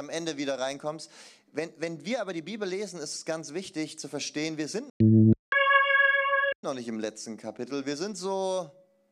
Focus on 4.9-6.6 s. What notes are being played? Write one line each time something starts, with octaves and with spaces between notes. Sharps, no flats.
A2
C#5